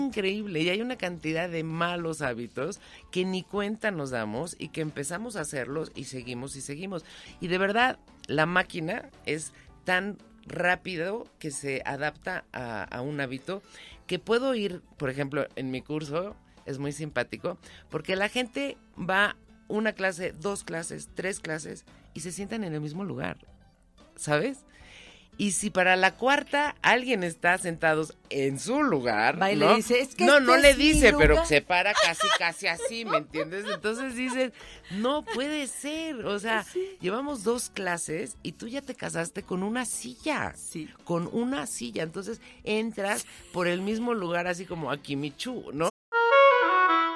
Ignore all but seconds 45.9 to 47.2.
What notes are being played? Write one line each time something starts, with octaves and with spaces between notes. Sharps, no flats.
A#4
C#5
B4
E4
F#4
E4